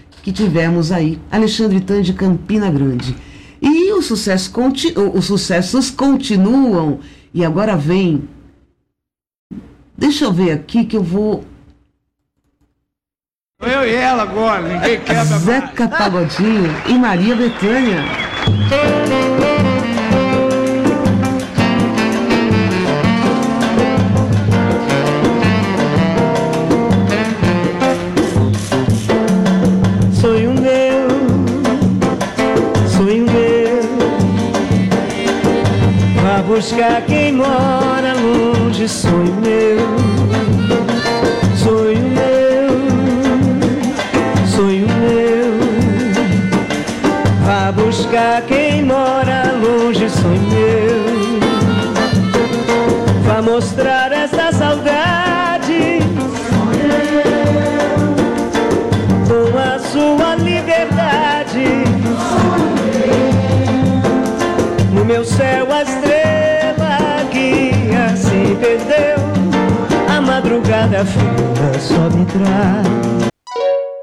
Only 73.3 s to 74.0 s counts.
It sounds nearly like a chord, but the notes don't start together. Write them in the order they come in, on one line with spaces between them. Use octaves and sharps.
B5 F#5 A#4 C#5